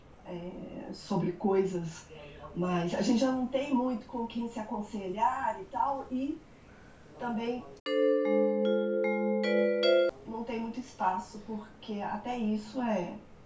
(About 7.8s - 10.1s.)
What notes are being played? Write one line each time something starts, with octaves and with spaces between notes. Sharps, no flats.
D4 A4 C5
G#3
F4
G#3
F4 B4 D5
F4 C5 E5